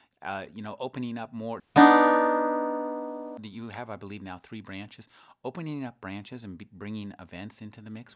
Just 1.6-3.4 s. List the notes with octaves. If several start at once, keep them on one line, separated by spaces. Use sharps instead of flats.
B3 D4 D#4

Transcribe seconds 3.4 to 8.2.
That you have, I believe, now three branches. Opening up branches and bringing events into the mix.